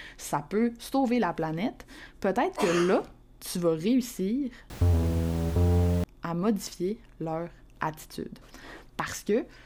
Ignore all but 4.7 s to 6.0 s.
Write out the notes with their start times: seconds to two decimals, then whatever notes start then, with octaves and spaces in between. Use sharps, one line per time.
4.81 F2
4.93 E2
5.56 F2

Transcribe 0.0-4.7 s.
ça peut sauver la planète, peut-être que là, tu vas réussir